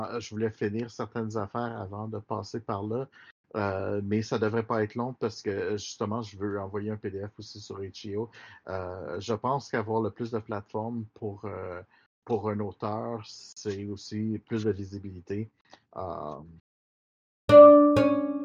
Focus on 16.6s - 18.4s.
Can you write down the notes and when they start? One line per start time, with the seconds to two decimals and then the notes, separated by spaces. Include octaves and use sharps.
17.49 D4
17.96 C#4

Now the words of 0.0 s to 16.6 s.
je voulais finir certaines affaires avant de passer par là. Euh, mais ça devrait pas être long parce que justement, je veux envoyer un PDF aussi sur Itch.io. Euh, je pense qu'avoir le plus de plateformes pour euh, pour un auteur, c'est aussi plus de visibilité.